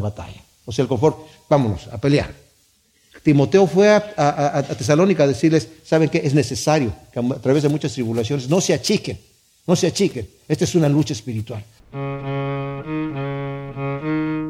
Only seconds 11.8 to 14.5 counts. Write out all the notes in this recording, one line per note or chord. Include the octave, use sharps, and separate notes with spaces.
C#3
C#3
D#3
C#3
C#3
D#3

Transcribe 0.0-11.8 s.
batalla. O sea, el confort, vámonos, a pelear. Timoteo fue a, Tesalónica a decirles, ¿saben qué? Es necesario que a través de muchas tribulaciones no se achiquen, no se achiquen. Esta es una lucha espiritual.